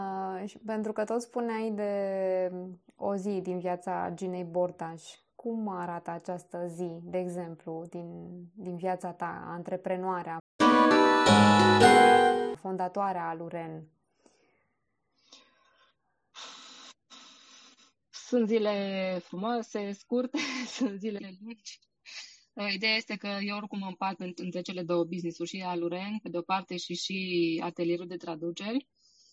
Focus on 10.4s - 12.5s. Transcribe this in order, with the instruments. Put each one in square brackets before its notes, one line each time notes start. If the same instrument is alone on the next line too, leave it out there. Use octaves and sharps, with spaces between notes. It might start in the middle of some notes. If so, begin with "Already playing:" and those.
[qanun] A#3 B3 D#4 [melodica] B4 C#5 D5
[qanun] G4 [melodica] B4 A5 E6
[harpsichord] G#2 C#4 D#5 [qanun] A#4
[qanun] F#4
[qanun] B3 G#4 [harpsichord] A#4 F#5 C6 [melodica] G5